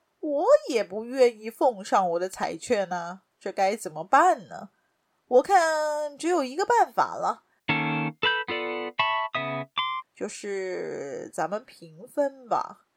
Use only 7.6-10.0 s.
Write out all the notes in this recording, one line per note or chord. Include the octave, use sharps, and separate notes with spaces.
D#3 A#3 C#4 A4
A4 B4 B5 G6
B3 F4 A4 D5
E5 A5 B5 C#6
C#3 B3 E5 D#6
C6 D6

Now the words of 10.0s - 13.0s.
就是咱们平分吧。